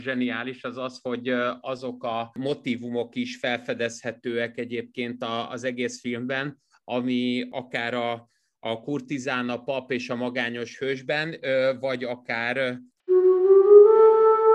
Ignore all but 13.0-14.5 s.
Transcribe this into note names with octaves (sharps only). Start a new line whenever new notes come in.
F#4
F#4
G4
G#4
A4